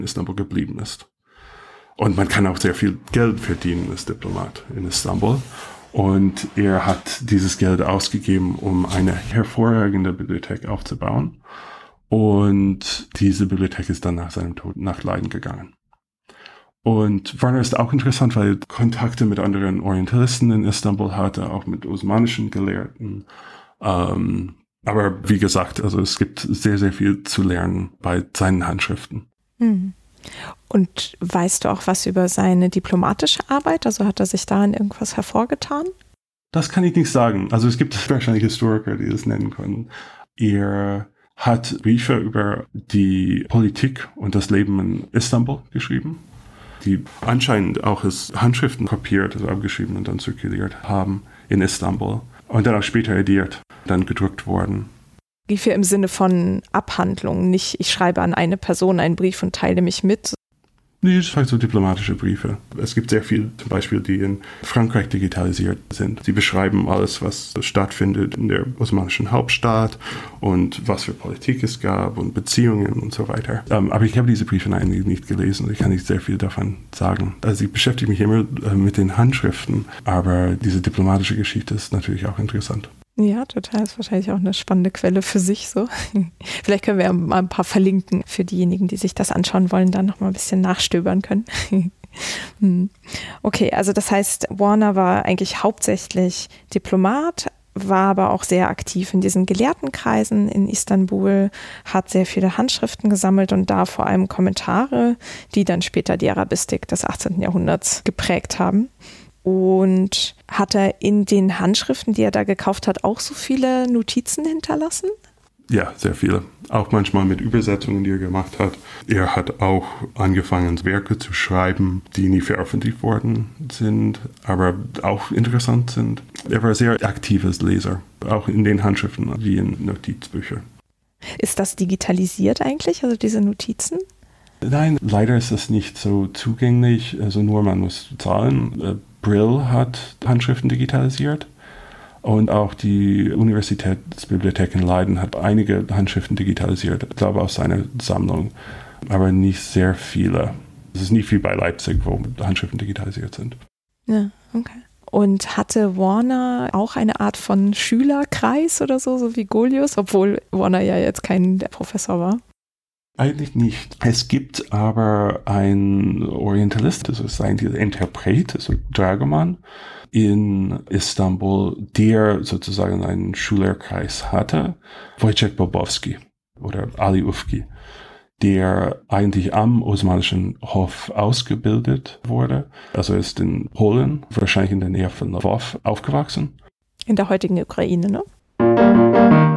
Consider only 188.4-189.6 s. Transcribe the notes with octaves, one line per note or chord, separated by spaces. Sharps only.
A#2
G3 A#3
A#2
G3 A#3
D#3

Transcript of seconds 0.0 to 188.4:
Istanbul geblieben ist. Und man kann auch sehr viel Geld verdienen als Diplomat in Istanbul. Und er hat dieses Geld ausgegeben, um eine hervorragende Bibliothek aufzubauen. Und diese Bibliothek ist dann nach seinem Tod nach Leiden gegangen. Und Werner ist auch interessant, weil er Kontakte mit anderen Orientalisten in Istanbul hatte, auch mit osmanischen Gelehrten. Ähm, aber wie gesagt, also es gibt sehr, sehr viel zu lernen bei seinen Handschriften. Mhm. Und weißt du auch was über seine diplomatische Arbeit? Also hat er sich da in irgendwas hervorgetan? Das kann ich nicht sagen. Also es gibt wahrscheinlich Historiker, die das nennen können. Er hat Briefe über die Politik und das Leben in Istanbul geschrieben, die anscheinend auch als Handschriften kopiert, also abgeschrieben und dann zirkuliert haben in Istanbul und dann auch später ediert, dann gedruckt worden. Briefe im Sinne von Abhandlungen, nicht ich schreibe an eine Person einen Brief und teile mich mit, Nee, das sind so diplomatische Briefe. Es gibt sehr viel, zum Beispiel, die in Frankreich digitalisiert sind. Sie beschreiben alles, was stattfindet in der osmanischen Hauptstadt und was für Politik es gab und Beziehungen und so weiter. Ähm, aber ich habe diese Briefe eigentlich nicht gelesen. Ich kann nicht sehr viel davon sagen. Also ich beschäftige mich immer äh, mit den Handschriften, aber diese diplomatische Geschichte ist natürlich auch interessant. Ja, total. Ist wahrscheinlich auch eine spannende Quelle für sich so. Vielleicht können wir ja mal ein paar verlinken für diejenigen, die sich das anschauen wollen, dann noch mal ein bisschen nachstöbern können. Hm. okay, also das heißt, Warner war eigentlich hauptsächlich Diplomat, war aber auch sehr aktiv in diesen Gelehrtenkreisen in Istanbul, hat sehr viele Handschriften gesammelt und da vor allem Kommentare, die dann später die Arabistik des 18. Jahrhunderts geprägt haben. Und hat er in den Handschriften, die er da gekauft hat, auch so viele Notizen hinterlassen? Ja, sehr viele. Auch manchmal mit Übersetzungen, die er gemacht hat. Er hat auch angefangen, Werke zu schreiben, die nie veröffentlicht worden sind, aber auch interessant sind. Er war sehr aktives Leser, auch in den Handschriften wie in Notizbüchern. Ist das digitalisiert eigentlich, also diese Notizen? Nein, leider ist das nicht so zugänglich. Also nur man muss zahlen. Brill hat Handschriften digitalisiert. Und auch die Universitätsbibliothek in Leiden hat einige Handschriften digitalisiert, ich glaube aus seiner Sammlung, aber nicht sehr viele. Es ist nicht wie bei Leipzig, wo Handschriften digitalisiert sind. Ja, okay. Und hatte Warner auch eine Art von Schülerkreis oder so, so wie Golius, obwohl Warner ja jetzt kein Professor war? Eigentlich nicht. Es gibt aber ein Orientalist, das ist ein Interpret, also Dragoman, in Istanbul, der sozusagen einen Schülerkreis hatte, Wojciech Bobowski oder Ali Ufki, der eigentlich am Osmanischen Hof ausgebildet wurde. Also ist in Polen, wahrscheinlich in der Nähe von Lwów, aufgewachsen. In der heutigen Ukraine, ne?